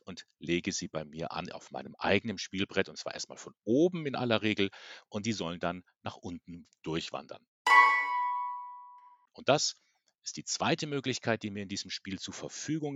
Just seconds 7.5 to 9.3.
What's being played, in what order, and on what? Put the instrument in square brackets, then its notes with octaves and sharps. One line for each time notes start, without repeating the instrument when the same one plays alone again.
[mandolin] B5 C#6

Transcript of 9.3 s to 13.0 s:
Und das ist die zweite Möglichkeit, die mir in diesem Spiel zur Verfügung